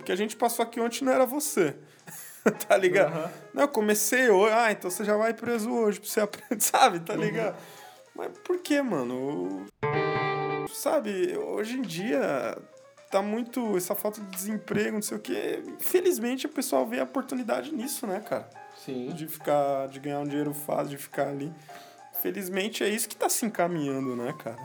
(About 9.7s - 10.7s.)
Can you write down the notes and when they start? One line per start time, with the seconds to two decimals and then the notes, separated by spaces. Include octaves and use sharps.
9.83 D3
9.93 D#3 G4
10.15 D3